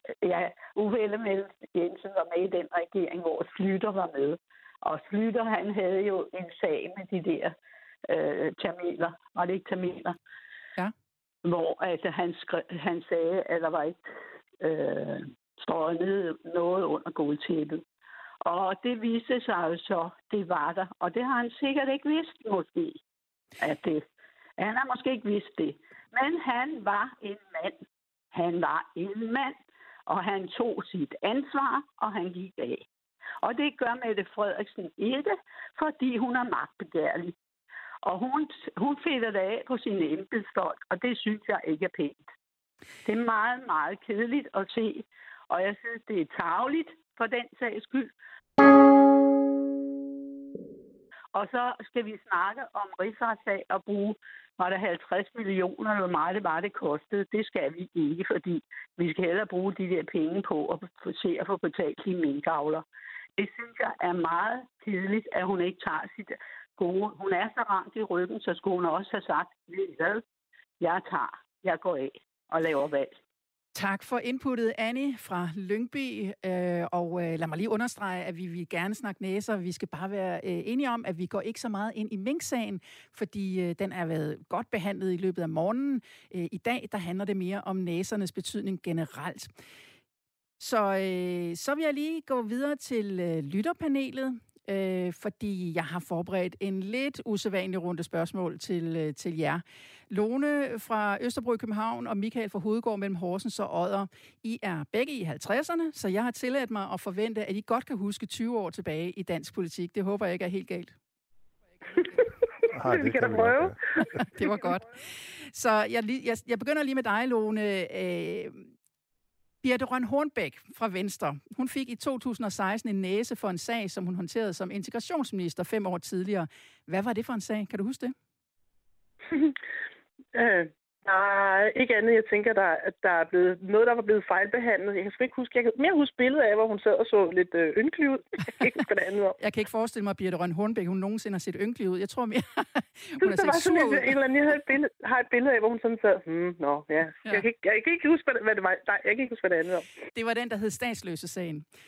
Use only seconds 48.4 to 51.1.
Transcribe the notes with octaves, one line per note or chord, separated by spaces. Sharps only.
C#4 G#4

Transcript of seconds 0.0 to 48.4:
ja, Uffe Ellemann Jensen var med i den regering, hvor Slytter var med. Og Slytter, han havde jo en sag med de der øh, tamiler. Var det ikke tamiler? Ja. Hvor altså, han, skrev, han sagde, at der var ikke øh, strøget noget under gulvtæppet. Og det viste sig jo så, det var der. Og det har han sikkert ikke vidst, måske. At det. Han har måske ikke vidst det. Men han var en mand, han var en mand, og han tog sit ansvar, og han gik af. Og det gør Mette Frederiksen ikke, fordi hun er magtbegærlig. Og hun, hun fælder det af på sine embedsfolk, og det synes jeg ikke er pænt. Det er meget, meget kedeligt at se, og jeg synes, det er tageligt for den sags skyld.